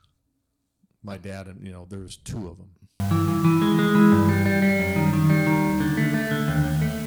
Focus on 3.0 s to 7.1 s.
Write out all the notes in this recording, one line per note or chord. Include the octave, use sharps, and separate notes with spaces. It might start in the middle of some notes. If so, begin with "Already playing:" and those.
Already playing: G2
E3
E3
E3
G#3
G#3
E3
G2
G3
G3
G3
F#2
D#3
D#3
G3
D#3
D#2
D3
A3
A3
D3
D#2
D#2
A3